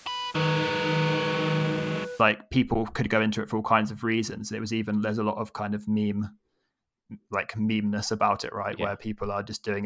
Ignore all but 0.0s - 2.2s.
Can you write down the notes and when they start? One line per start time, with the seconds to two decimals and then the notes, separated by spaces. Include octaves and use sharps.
0.07 B4
0.35 D#3 F#3 G#3 B4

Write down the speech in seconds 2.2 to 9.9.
like people could go into it for all kinds of reasons. It was even there's a lot of kind of meme, like memeness about it, right? Yeah. Where people are just doing